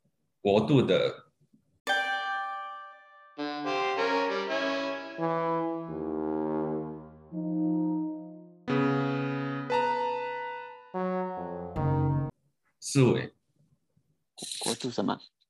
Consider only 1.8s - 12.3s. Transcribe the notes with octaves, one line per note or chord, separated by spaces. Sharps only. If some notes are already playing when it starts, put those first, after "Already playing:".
D5 G5
D3
G4 C5 F5
C#4 A#4
G3
C#4 E4
E3
D#2
F3 D#4
C#3 B3
B4 A5 A#5
F#3
F2
F#1 D#3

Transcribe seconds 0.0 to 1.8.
国度的